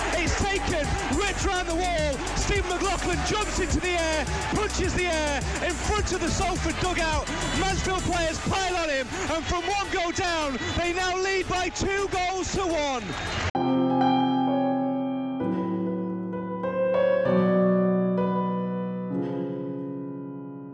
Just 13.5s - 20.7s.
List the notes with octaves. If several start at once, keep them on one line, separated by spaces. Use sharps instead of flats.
C3 F3 G5
G#5
G5
C#5
A2 F#3 B4
B4
B4
C5
C#5
B2 F#3 D5
B4
C#3 F3